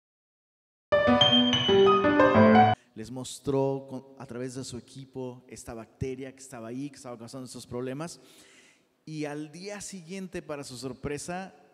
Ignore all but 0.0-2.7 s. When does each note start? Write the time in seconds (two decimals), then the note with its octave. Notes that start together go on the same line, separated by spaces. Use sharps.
0.92 D5
1.07 B3
1.21 G7
1.53 F#7
1.68 G3
1.86 D#6
2.04 D4
2.20 C5
2.34 A2
2.55 F#5